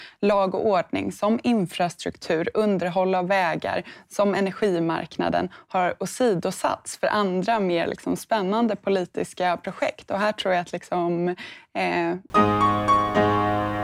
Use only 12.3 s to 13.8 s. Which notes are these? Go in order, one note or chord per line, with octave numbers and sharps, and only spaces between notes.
G#2 G#3 D#4 D#6
C#6
C#6
G#2 G#3 D#4